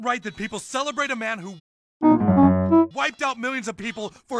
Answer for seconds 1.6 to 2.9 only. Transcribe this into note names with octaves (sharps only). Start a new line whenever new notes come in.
B2 D#4
A#2
G#2
F#2
C#4
F#2
E4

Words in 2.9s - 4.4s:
wiped out millions of people for